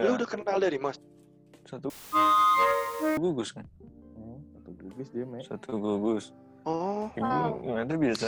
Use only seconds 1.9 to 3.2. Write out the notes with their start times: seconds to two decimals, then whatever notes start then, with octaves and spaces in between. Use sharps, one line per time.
2.12 D#4 C6 D#6
2.56 A#4 C#5
3.00 D#4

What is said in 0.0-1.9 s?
lu udah kenal dari mas Satu